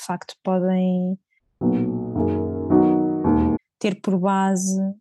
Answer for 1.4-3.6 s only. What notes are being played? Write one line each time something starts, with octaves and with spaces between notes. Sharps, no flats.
B1 A#2 F#3 B3
F#2 D#3 A#3 C#4 G#4
D#3 F#3 B3 D#4 F#4
E1 D#2 D#3